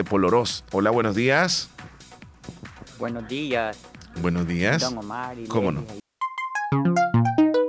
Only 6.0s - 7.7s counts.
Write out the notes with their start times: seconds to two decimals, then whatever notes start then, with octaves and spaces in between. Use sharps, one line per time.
6.21 C6
6.38 C6
6.55 G#5
6.72 C#3
6.85 F3
6.96 F5
7.14 A#2
7.25 G5
7.38 D#4
7.54 B4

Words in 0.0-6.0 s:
Polorós. Hola, buenos días. Buenos días. Buenos días. Don Omar y ¿Cómo? Leslie,